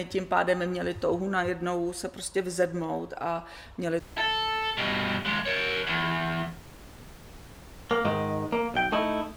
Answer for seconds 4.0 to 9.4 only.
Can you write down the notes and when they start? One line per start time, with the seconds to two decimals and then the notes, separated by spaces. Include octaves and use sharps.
4.18 A4
4.77 G2 B2
5.25 D#2 G#3
5.46 A#4 C#5
5.87 E2
7.91 A#3
8.05 G#2 D#3 G#3
8.52 A#3
8.74 B1 G5
8.92 A3 D#4 E4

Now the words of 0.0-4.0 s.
tím pádem měly touhu najednou se prostě vzedmout a měly